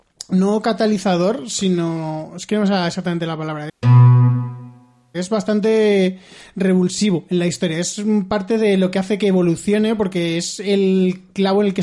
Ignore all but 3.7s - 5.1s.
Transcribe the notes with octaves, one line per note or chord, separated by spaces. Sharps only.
B2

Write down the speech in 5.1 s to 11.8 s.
Es bastante revulsivo en la historia. Es parte de lo que hace que evolucione porque es el clavo en el que